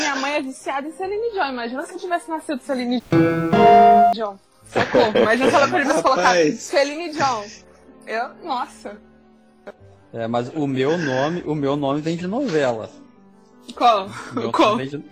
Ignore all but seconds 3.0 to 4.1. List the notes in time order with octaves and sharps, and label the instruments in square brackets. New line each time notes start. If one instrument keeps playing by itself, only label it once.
[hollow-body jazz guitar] E3
[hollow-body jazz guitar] G#3 A#4 [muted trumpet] F5